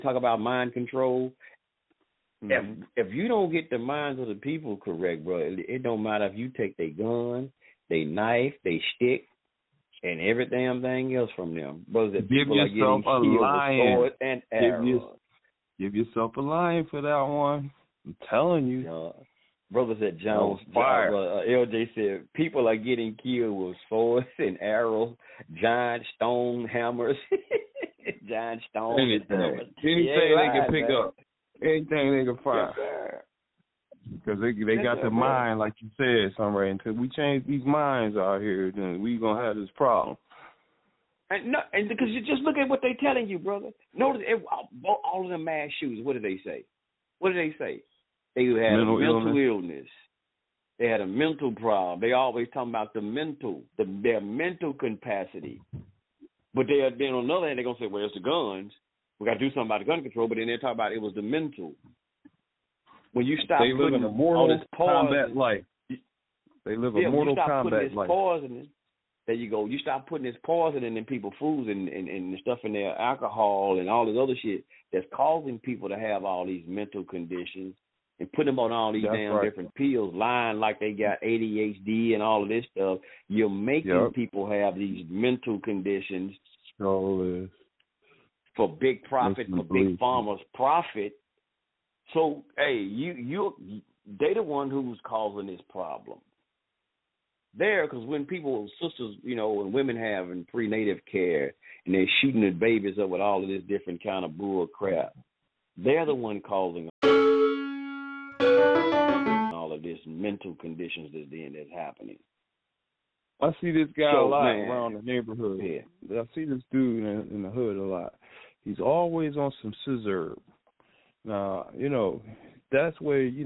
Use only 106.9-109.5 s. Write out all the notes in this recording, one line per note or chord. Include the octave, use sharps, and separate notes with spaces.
C#4 A4
C#4 B4
D4
E4
D4
C#4
A3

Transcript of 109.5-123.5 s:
all of this mental conditions that's then that's happening. I see this guy So, a lot man, around the neighborhood. Yeah. I see this dude in, in the hood a lot. He's always on some scissor. Now, you know, that's where, you